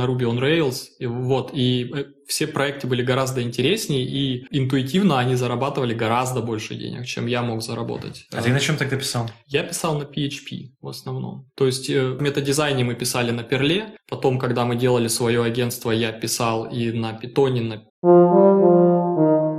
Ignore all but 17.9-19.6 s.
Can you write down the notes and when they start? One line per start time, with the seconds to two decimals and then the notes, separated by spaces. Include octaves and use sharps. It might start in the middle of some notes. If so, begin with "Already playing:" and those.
18.04 F3
18.32 G3
18.60 F3
19.16 D#3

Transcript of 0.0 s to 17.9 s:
Ruby on Rails. И вот, и э, все проекты были гораздо интереснее, и интуитивно они зарабатывали гораздо больше денег, чем я мог заработать. А ты на чем тогда писал? Я писал на PHP в основном. То есть э, в метадизайне мы писали на Перле, потом, когда мы делали свое агентство, я писал и на Python, на